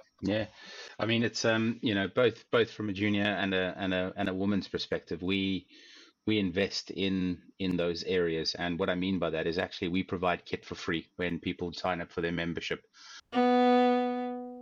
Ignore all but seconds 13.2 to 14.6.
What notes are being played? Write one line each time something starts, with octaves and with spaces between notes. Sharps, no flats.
B3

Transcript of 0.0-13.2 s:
Yeah, I mean it's um you know both both from a junior and a and a and a woman's perspective, we we invest in in those areas, and what I mean by that is actually we provide kit for free when people sign up for their membership.